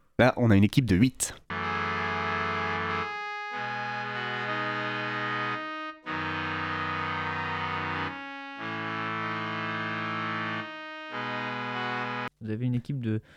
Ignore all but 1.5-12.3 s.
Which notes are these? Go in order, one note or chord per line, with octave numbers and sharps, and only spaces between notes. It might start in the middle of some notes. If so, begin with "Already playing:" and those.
Already playing: F#2 E3 A3
G#4
G#4
B2 G#3 B3
F#4
D#4
F#2 D#3 F#3 B3 D#4
C#4
A2 E3 A3
D#4
B2 G#3 B3
F#4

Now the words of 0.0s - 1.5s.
Là, on a une équipe de 8.